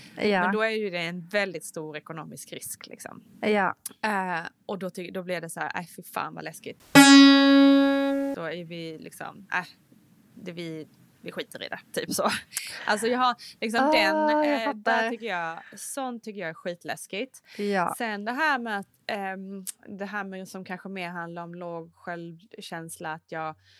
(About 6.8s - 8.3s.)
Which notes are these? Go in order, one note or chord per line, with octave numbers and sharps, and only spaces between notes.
C#4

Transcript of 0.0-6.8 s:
ja. Men då är ju det en väldigt stor ekonomisk risk. Liksom. ja. Eh, och då, då blir det så här, nej fy fan vad läskigt.